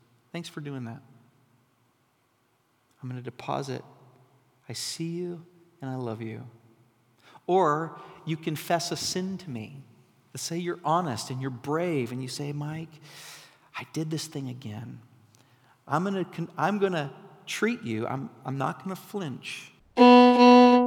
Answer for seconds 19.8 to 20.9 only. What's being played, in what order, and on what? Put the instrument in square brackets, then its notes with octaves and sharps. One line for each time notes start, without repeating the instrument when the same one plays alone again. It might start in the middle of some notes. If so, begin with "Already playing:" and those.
[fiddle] B3
B3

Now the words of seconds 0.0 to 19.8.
Thanks for doing that. I'm going to deposit, I see you and I love you. Or you confess a sin to me. Let's say you're honest and you're brave, and you say, Mike, I did this thing again. I'm going to I'm to treat you, I'm, I'm not going to flinch.